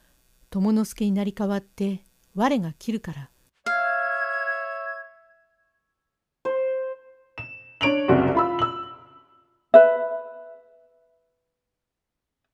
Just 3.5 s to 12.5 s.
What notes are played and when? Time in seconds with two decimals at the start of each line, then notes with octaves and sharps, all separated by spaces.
3.66 C#5 E5 F5 G#6
6.45 C5
7.38 E7
7.81 D4 C#5 D7 F7 F#7
8.08 F#1 C2 F#4
8.35 F4 B5 E6
8.59 E6 F#7
9.74 B4 E5